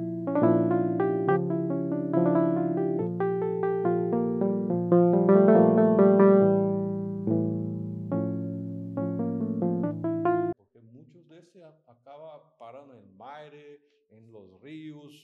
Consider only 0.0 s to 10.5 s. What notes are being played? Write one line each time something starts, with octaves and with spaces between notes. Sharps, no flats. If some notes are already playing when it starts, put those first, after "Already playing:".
Already playing: A#2 F3 E4
C#4
D4
A#2 F3 E4
F4
G4
C#3 F3 G4
E4
C#4
D4
C#3 F3 E4
D4
E4
F4
G4
A#2 F3 A4
G4
A4
G4
A#2 F3 F4
A#3
G3
A#2 F3
F3
G3
G3
A3
A3
A#2 F3 A#3
A3
G3
G3
A2 E3
A2 E3
A2 F3 C#4
A2 F3 C#4
A#3
A3
F3
A2 E3 D4
E4
F4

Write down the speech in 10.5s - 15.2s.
porque muchos de estos acaban parando en mar, en los ríos,